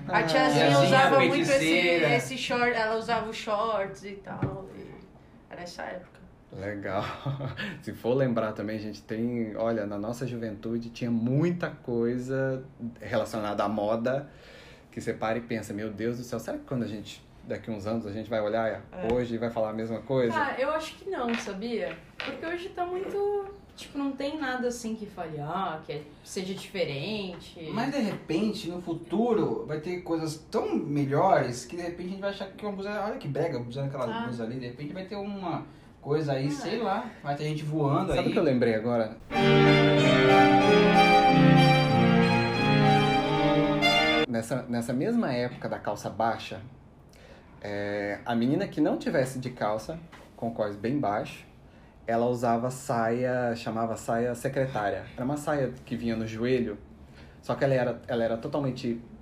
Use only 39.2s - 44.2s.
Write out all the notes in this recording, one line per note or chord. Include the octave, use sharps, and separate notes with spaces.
D3 G3 A#3 D4 G5
F5
C3 G3 D4 D#5
G5
F3 G#3 D4 G#5
G5
D3 F3 C4
G5
A#2 F3 A#3
G#5
D3 G#3 C4 G#5
G5
D#3 G#3 D4
D#3 A#3 D4 F5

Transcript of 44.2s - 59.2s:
Nessa, nessa mesma época da calça baixa, é, a menina que não tivesse de calça, com o cós bem baixo, ela usava saia, chamava saia secretária. Era uma saia que vinha no joelho, só que ela era, ela era totalmente